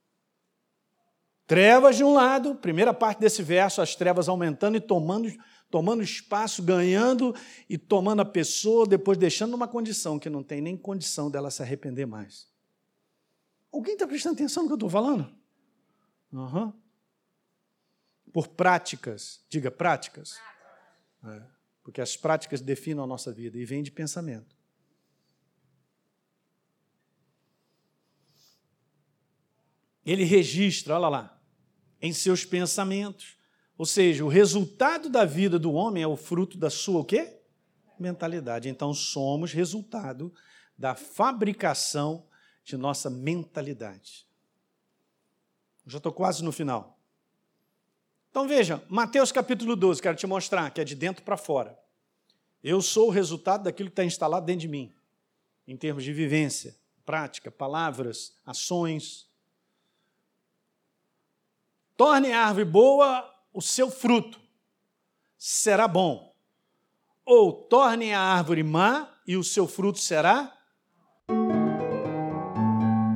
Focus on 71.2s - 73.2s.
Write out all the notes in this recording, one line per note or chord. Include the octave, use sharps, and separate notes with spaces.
A3 F#4
E4
D#3 F#4
G4
D#3 B4
C5
D#3 G5
F#2
A2 A5
A2 G5